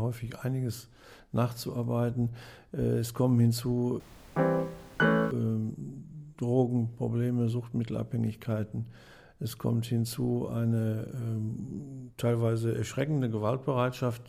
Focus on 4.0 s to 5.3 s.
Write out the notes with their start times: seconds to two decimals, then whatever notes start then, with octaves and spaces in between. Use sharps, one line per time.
4.36 E3 G3 C4
5.00 E3 A3 C#4 F#6